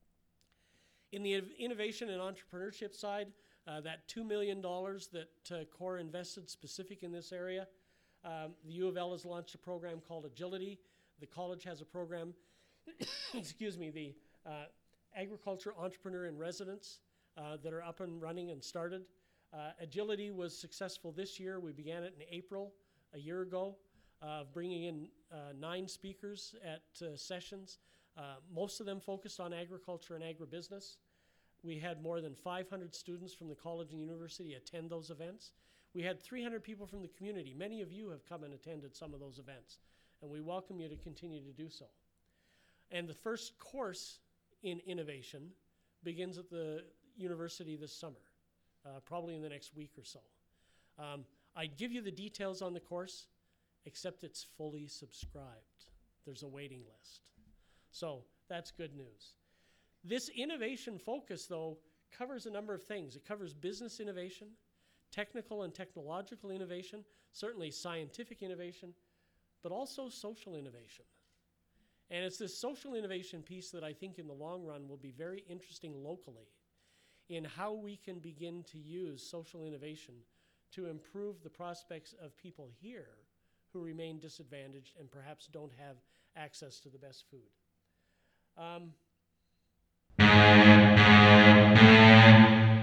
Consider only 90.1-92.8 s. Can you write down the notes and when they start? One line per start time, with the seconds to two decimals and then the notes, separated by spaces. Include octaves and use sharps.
90.19 G#2
90.97 G#2
91.75 A2